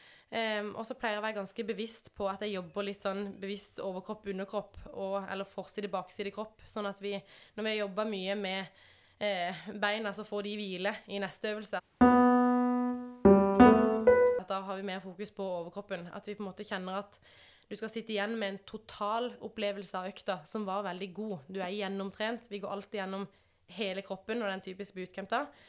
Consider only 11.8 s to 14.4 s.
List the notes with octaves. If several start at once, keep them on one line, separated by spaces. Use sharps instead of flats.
B3
G3
B3
A3
B4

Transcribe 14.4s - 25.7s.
At da har vi mer fokus på overkroppen. At vi på en måte kjenner at du skal sitte igjen med en total opplevelse av økta som var veldig god. Du er gjennomtrent. Vi går alltid gjennom hele kroppen, og den typiske bootcamp da.